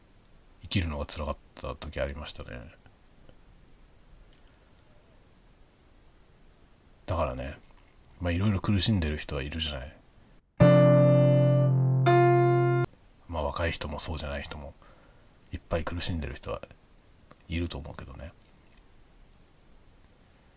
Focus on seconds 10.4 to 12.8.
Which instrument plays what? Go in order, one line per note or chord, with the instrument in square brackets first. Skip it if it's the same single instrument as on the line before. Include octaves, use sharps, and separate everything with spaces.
[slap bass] C3 F3 C4 [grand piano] D4
[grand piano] F4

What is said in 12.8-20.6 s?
まあ若い人もそうじゃない人もいっぱい苦しんでる人はいると思うけどね